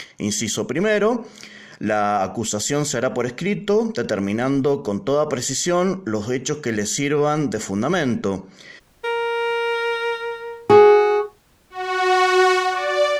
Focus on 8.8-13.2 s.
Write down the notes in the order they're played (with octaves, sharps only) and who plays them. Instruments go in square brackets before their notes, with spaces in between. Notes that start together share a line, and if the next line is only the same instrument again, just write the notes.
[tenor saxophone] A#4
[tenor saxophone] F#4 [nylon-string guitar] G#4
[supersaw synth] F#4
D5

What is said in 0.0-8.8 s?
Inciso primero, la acusación será por escrito, determinando con toda precisión los hechos que le sirvan de fundamento.